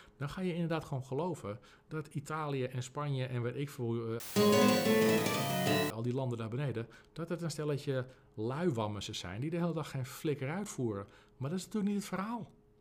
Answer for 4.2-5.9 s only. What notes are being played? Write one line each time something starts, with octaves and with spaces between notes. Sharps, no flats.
G#3 C#5
B3 C#5
C5
F3 C#5
A3
E3 D#5
E5
A3 D#5
D5
C#3 D#5
F#3
D3 E5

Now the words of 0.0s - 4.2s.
dan ga je inderdaad gewoon geloven dat Italië en Spanje en weet ik veel, eh,